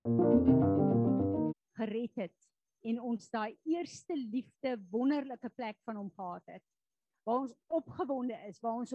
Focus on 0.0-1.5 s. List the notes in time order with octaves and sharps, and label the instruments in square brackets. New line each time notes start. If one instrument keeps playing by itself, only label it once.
[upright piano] A#2
F3 A#3 D4
F2
C3 D#3
G2
D3 G3 C4
A#2
G3 C4
G2
D#3 A#3 D#4